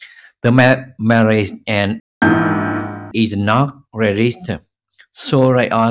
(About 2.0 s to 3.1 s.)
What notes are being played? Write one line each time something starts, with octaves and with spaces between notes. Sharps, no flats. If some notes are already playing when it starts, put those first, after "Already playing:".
A#1 G#2 E3 G6